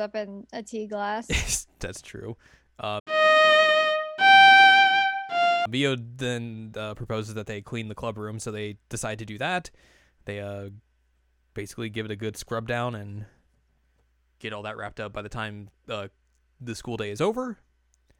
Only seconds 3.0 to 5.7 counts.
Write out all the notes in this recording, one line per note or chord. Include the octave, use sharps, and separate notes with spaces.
D#5
G5
F5